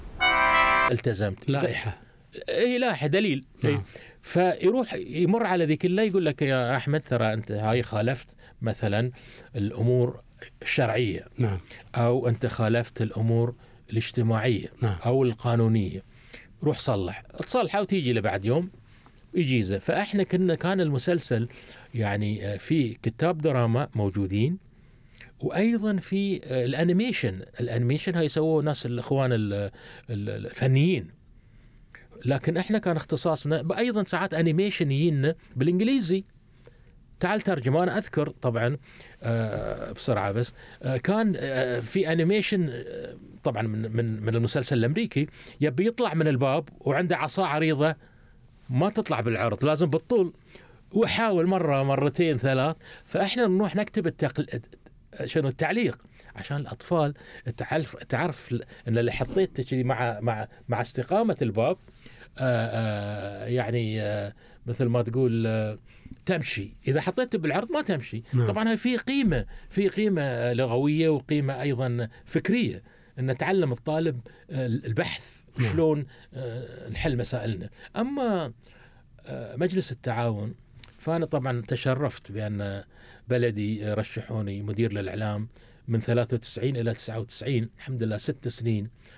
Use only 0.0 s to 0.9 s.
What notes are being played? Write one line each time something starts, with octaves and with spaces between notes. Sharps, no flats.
G3 C4 E4 G4 F#5
E5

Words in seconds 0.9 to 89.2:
التزمت؟ لائحة. هي لائحة دليل. نعم. إيه. فيروح يمر على ذي كلها يقول لك يا أحمد ترى أنت هاي خالفت مثلا الأمور الشرعية. نعم. أو أنت خالفت الأمور الاجتماعية. نعم. أو القانونية. روح صلح. تصلحه وتيجي له بعد يوم. يجيزه. فاحنا كنا كان المسلسل يعني آه، في كتاب دراما موجودين وأيضا في آه، ال animation. ال animation هاي يسووه ناس الاخوان ال- ال- الفنيين. لكن إحنا كان اختصاصنا أيضا ساعات animation يجينا بالانجليزي. تعال ترجم أنا اذكر طبعا آه، بسرعة بس كان في animation طبعا من من من المسلسل الأمريكي يبي يطلع من الباب وعنده عصا عريضة ما تطلع بالعرض لازم بالطول. وحاول مرة مرتين ثلاث. فإحنا نروح نكتب التقل... شنو التعليق. عشان الأطفال تعرف تعرف إن اللي حطيته كذي مع مع مع استقامة الباب آآ آآ يعني آآ مثل ما تقول آه، تمشي. إذا حطيته بالعرض ما تمشي. نعم. طبعا في قيمة في قيمة لغوية وقيمة أيضا فكرية. إن تعلم الطالب آه، البحث. نعم. شلون آه، نحل مسائلنا. أما آه، مجلس التعاون فأنا طبعا تشرفت بأن بلدي رشحوني مدير للإعلام من 93 إلى 99 الحمد لله ست سنين.